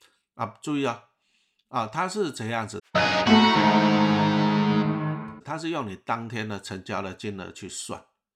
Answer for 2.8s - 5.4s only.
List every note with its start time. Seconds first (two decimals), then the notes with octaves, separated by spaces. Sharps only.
2.95 B1 G#4 D#5 A#5 F#6
3.27 A2 A3 F#4
3.56 G#2 D#3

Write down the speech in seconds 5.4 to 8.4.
它是用你当天的成交的金额去算